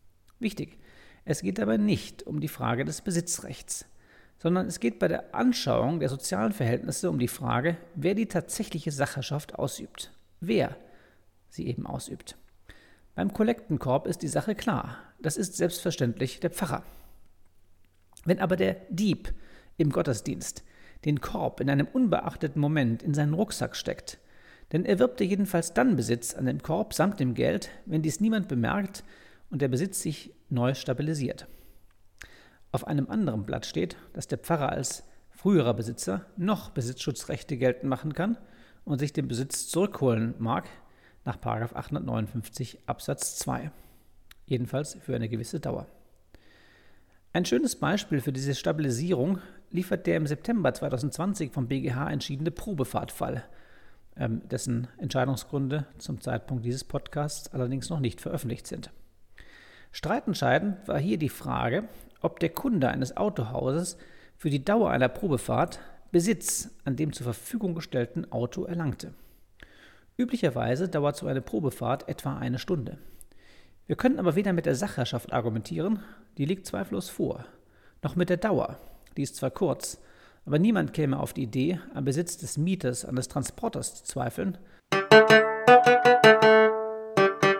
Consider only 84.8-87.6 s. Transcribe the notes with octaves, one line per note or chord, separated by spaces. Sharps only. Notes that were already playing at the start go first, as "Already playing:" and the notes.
G3
A3
A3
B3
B3
B3
A3
A3
G3
G3